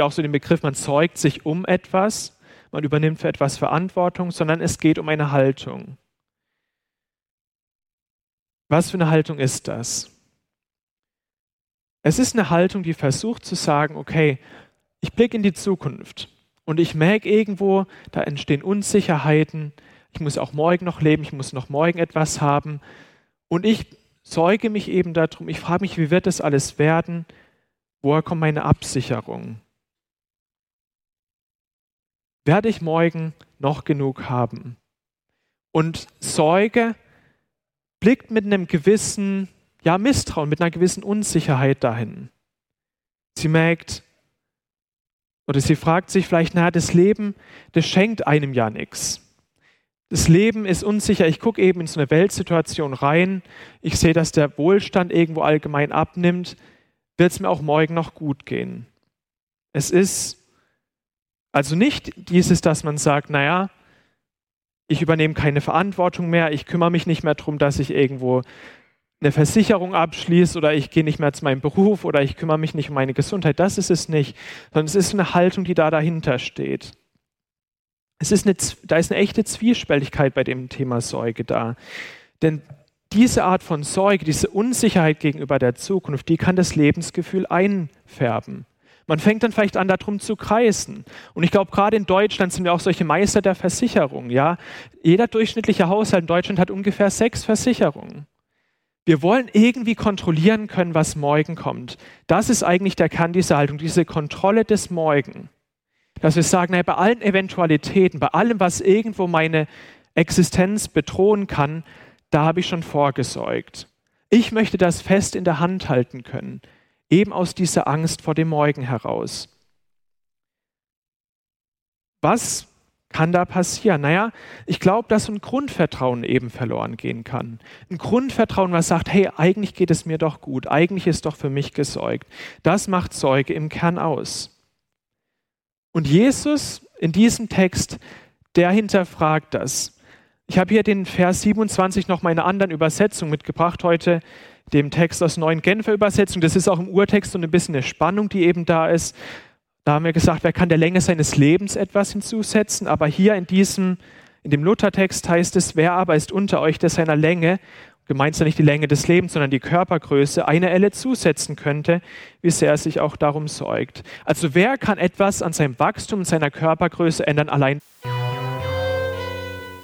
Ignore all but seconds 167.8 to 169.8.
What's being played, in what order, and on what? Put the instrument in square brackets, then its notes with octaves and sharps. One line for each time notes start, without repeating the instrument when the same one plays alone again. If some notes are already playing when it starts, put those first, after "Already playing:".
[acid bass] B2 [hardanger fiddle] B4
[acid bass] C3
[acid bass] F#2 [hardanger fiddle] C5
[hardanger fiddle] B4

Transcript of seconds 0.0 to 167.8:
auch so den Begriff, man sorgt sich um etwas, man übernimmt für etwas Verantwortung, sondern es geht um eine Haltung. Was für eine Haltung ist das? Es ist eine Haltung, die versucht zu sagen, okay, ich blicke in die Zukunft und ich merke irgendwo, da entstehen Unsicherheiten, ich muss auch morgen noch leben, ich muss noch morgen etwas haben. Und ich sorge mich eben darum, ich frage mich, wie wird das alles werden? Woher kommt meine Absicherung? Werde ich morgen noch genug haben? Und Sorge blickt mit einem gewissen ja, Misstrauen, mit einer gewissen Unsicherheit dahin. Sie merkt, oder sie fragt sich vielleicht, naja, das Leben, das schenkt einem ja nichts. Das Leben ist unsicher. Ich gucke eben in so eine Weltsituation rein. Ich sehe, dass der Wohlstand irgendwo allgemein abnimmt. Wird es mir auch morgen noch gut gehen? Es ist also nicht dieses, dass man sagt, naja, ich übernehme keine Verantwortung mehr, ich kümmere mich nicht mehr darum, dass ich irgendwo eine Versicherung abschließe oder ich gehe nicht mehr zu meinem Beruf oder ich kümmere mich nicht um meine Gesundheit. Das ist es nicht, sondern es ist eine Haltung, die da dahinter steht. Es ist eine, da ist eine echte Zwiespältigkeit bei dem Thema Sorge da. Denn diese Art von Sorge, diese Unsicherheit gegenüber der Zukunft, die kann das Lebensgefühl einfärben. Man fängt dann vielleicht an, darum zu kreisen. Und ich glaube, gerade in Deutschland sind wir auch solche Meister der Versicherung. Ja? Jeder durchschnittliche Haushalt in Deutschland hat ungefähr sechs Versicherungen. Wir wollen irgendwie kontrollieren können, was morgen kommt. Das ist eigentlich der Kern dieser Haltung, diese Kontrolle des Morgen. Dass wir sagen, naja, bei allen Eventualitäten, bei allem, was irgendwo meine Existenz bedrohen kann, da habe ich schon vorgesorgt. Ich möchte das fest in der Hand halten können, eben aus dieser Angst vor dem Morgen heraus. Was kann da passieren? Naja, ich glaube, dass ein Grundvertrauen eben verloren gehen kann. Ein Grundvertrauen, was sagt, hey, eigentlich geht es mir doch gut, eigentlich ist doch für mich gesorgt. Das macht Sorge im Kern aus. Und Jesus in diesem Text, der hinterfragt das. Ich habe hier den Vers 27 noch meine anderen Übersetzung mitgebracht heute, dem Text aus neuen Genfer Übersetzung. Das ist auch im Urtext so ein bisschen eine Spannung, die eben da ist. Da haben wir gesagt, wer kann der Länge seines Lebens etwas hinzusetzen? Aber hier in diesem, in dem Luthertext heißt es, wer aber ist unter euch, der seiner Länge gemeint ist ja nicht die Länge des Lebens, sondern die Körpergröße, eine Elle zusetzen könnte, wie sehr er sich auch darum sorgt. Also wer kann etwas an seinem Wachstum und seiner Körpergröße ändern, allein